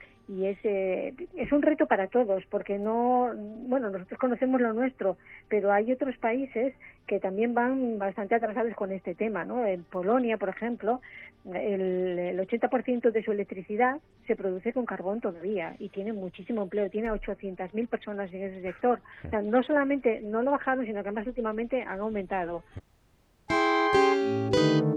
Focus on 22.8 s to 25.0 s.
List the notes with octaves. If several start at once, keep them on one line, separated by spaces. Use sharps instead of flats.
E4 G#4 G5 C6
C#4 G4
A2
D3 D#3 A3 D#4 B4